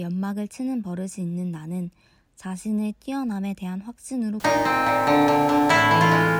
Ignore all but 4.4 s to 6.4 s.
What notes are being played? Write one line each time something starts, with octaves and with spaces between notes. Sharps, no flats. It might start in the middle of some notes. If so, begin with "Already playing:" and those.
A#2 D#4
C4
A#2
D3
D3
D3
A2 E4
E3
F4
G#3